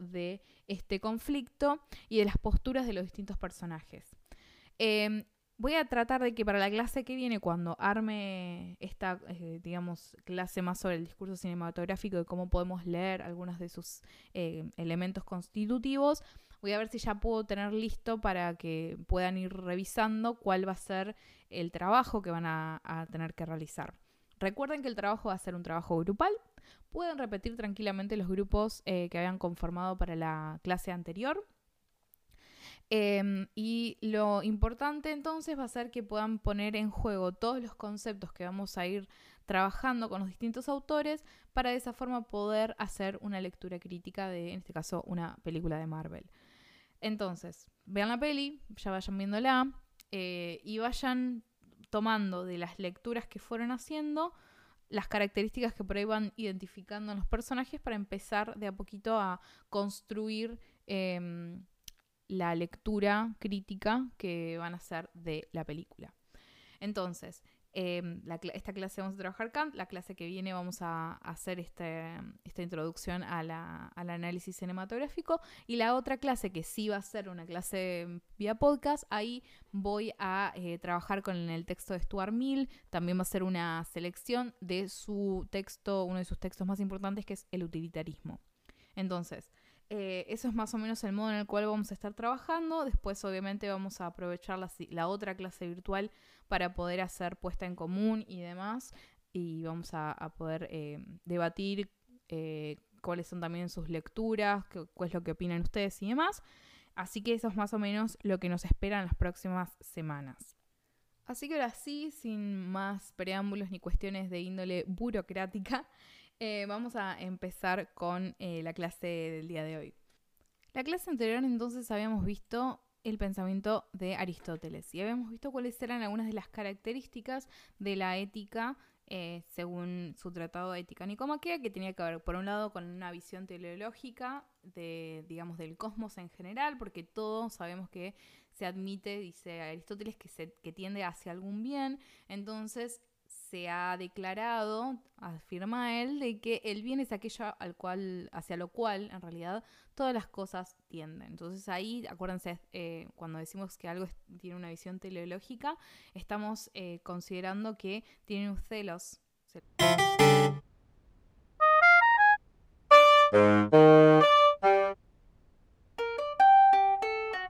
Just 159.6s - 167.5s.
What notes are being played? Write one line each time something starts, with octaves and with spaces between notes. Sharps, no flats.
F3 E4 F4
G4
C#3 G3 D4 A4
D#5
F5
A#5
G#5
D5
G#2
D#3
D5
G3
A#4
D5
G5
G4
A4
F#4